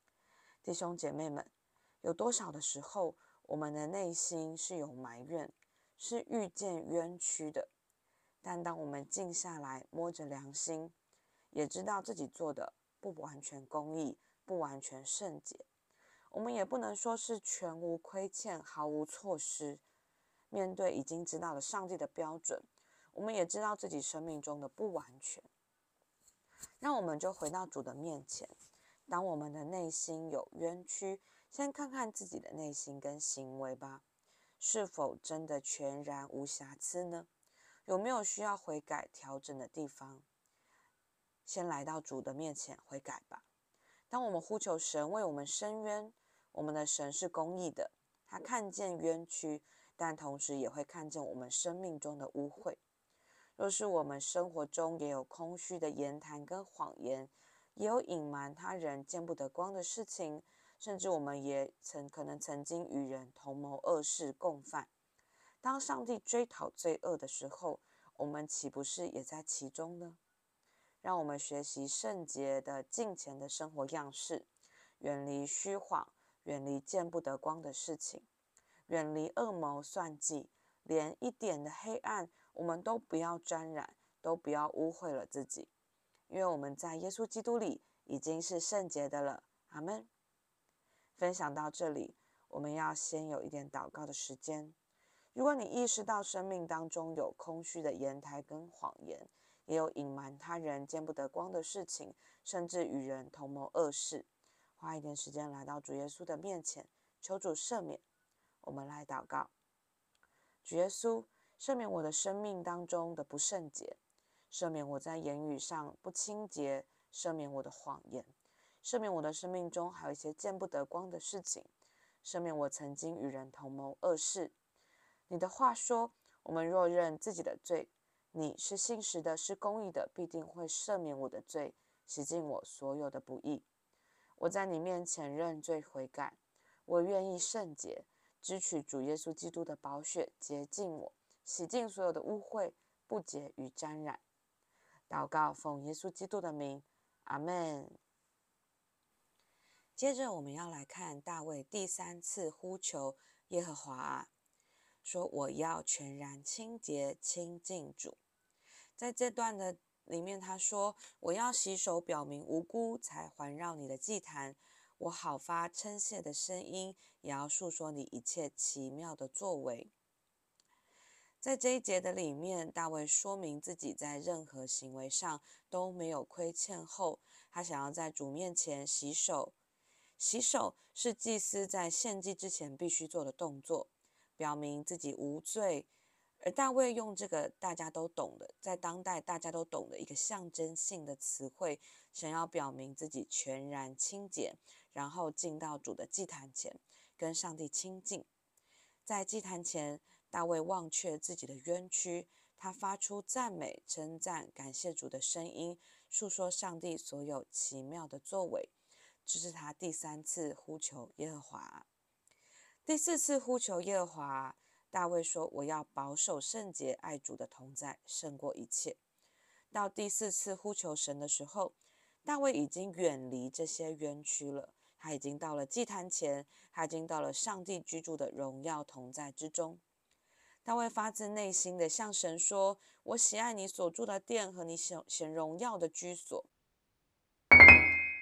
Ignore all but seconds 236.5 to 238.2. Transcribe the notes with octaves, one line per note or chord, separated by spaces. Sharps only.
C#7
C7
D#7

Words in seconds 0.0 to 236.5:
弟兄姐妹们，有多少的时候，我们的内心是有埋怨，是遇见冤屈的？但当我们静下来，摸着良心，也知道自己做的。不完全公义，不完全圣洁，我们也不能说是全无亏欠、毫无错失。面对已经知道了上帝的标准，我们也知道自己生命中的不完全。那我们就回到主的面前。当我们的内心有冤屈，先看看自己的内心跟行为吧。是否真的全然无瑕疵呢？有没有需要悔改调整的地方？先来到主的面前悔改吧。当我们呼求神为我们伸冤，我们的神是公义的，他看见冤屈，但同时也会看见我们生命中的污秽。若是我们生活中也有空虚的言谈跟谎言，也有隐瞒他人见不得光的事情，甚至我们也曾可能曾经与人同谋恶事共犯。当上帝追讨罪恶的时候，我们岂不是也在其中呢？让我们学习圣洁的敬虔的生活样式，远离虚谎，远离见不得光的事情，远离恶谋算计，连一点的黑暗我们都不要沾染，都不要污秽了自己，因为我们在耶稣基督里已经是圣洁的了。阿门。分享到这里，我们要先有一点祷告的时间。如果你意识到生命当中有空虚的言谈跟谎言，也有隐瞒他人见不得光的事情，甚至与人同谋恶事，花一点时间来到主耶稣的面前，求主赦免。我们来祷告：主耶稣，赦免我的生命当中的不圣洁，赦免我在言语上不清洁，赦免我的谎言，赦免我的生命中还有一些见不得光的事情，赦免我曾经与人同谋恶事。你的话说：“我们若认自己的罪，你是信实的，是公义的，必定会赦免我的罪，洗净我所有的不义。我在你面前认罪悔改，我愿意圣洁，支取主耶稣基督的宝血洁净我，洗净所有的污秽、不洁与沾染。祷告，奉耶稣基督的名，阿门。接着，我们要来看大卫第三次呼求耶和华。说：“我要全然清洁，清净主。”在这段的里面，他说：“我要洗手，表明无辜，才环绕你的祭坛。我好发称谢的声音，也要述说你一切奇妙的作为。”在这一节的里面，大卫说明自己在任何行为上都没有亏欠后，他想要在主面前洗手。洗手是祭司在献祭之前必须做的动作。表明自己无罪，而大卫用这个大家都懂的，在当代大家都懂的一个象征性的词汇，想要表明自己全然清洁，然后进到主的祭坛前，跟上帝亲近。在祭坛前，大卫忘却自己的冤屈，他发出赞美、称赞、感谢主的声音，述说上帝所有奇妙的作为。这是他第三次呼求耶和华。第四次呼求耶和华，大卫说：“我要保守圣洁，爱主的同在胜过一切。”到第四次呼求神的时候，大卫已经远离这些冤屈了，他已经到了祭坛前，他已经到了上帝居住的荣耀同在之中。大卫发自内心的向神说：“我喜爱你所住的殿和你显显荣耀的居所。”